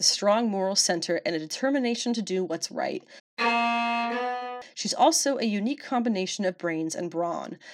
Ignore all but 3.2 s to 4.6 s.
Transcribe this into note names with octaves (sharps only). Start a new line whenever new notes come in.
A#3
B3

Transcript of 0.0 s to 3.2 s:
strong moral center and a determination to do what's right.